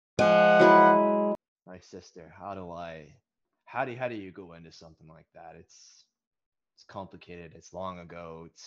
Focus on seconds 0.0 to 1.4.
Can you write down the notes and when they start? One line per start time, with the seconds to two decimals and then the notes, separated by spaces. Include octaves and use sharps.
0.19 F3 G#3 F#5
0.59 F#3 E4 B4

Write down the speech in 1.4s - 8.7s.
my sister. How do I? How do how do you go into something like that? It's it's complicated. It's long ago. It's